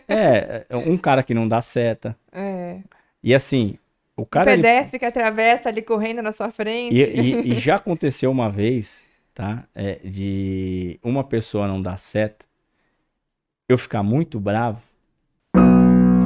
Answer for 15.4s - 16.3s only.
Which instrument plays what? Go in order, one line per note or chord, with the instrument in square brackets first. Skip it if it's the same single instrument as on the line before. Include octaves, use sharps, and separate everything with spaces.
[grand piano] B1 B3 D#6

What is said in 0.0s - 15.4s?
é, é um cara que não dá seta. É. E assim, o O cara. ele- pedestre que atravessa ali correndo na sua frente. E, e- e já aconteceu uma vez, tá? É, de uma pessoa não dar seta, eu ficar muito bravo